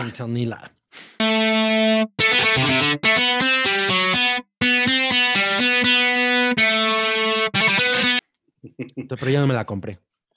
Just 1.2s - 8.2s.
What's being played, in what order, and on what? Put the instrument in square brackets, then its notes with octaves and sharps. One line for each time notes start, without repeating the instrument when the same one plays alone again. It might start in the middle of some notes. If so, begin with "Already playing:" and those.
Already playing: [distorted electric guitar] A3
A3
B3
G3
A3
C3
D3
C3
D3
A3
B3
C4
G3
F#3
B3
B3
C4
B3
G3
B3
B3
A3
G3
A3
G3
B3
C4
B3